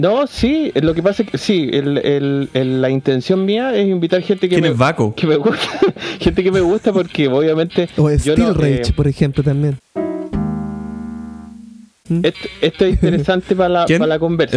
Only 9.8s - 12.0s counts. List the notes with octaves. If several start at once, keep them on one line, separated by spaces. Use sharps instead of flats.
F#3 D#4 E4
D#2 G#3 A#3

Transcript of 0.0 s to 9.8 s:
no, sí, lo que pasa es que sí, el, el- el- la intención mía es invitar gente que ¿Quién me, es Baco? que me gusta, gente que me gusta porque obviamente O yo Steel no, Rage, eh, por ejemplo, también.